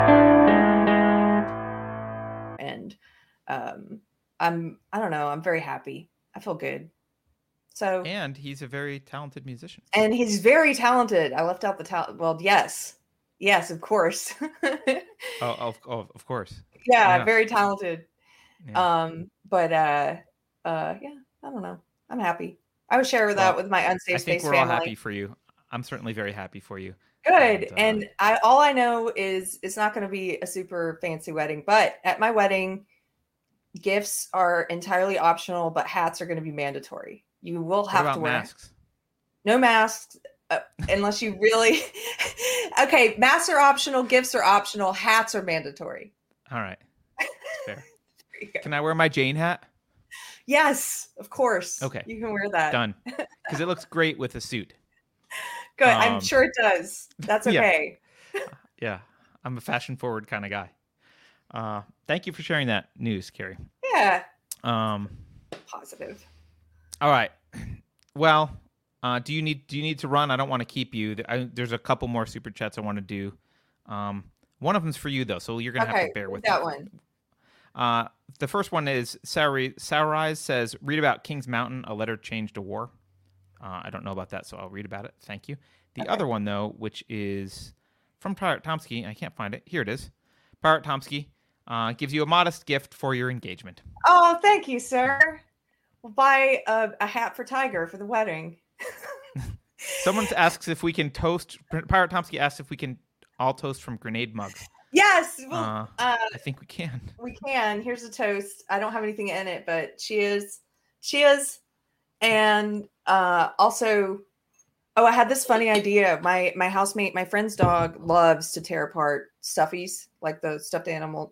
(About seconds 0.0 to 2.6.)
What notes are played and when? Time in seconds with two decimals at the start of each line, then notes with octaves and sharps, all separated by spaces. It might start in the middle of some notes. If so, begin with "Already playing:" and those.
Already playing: A1 A2
0.08 D4
0.47 G#3
0.87 G#3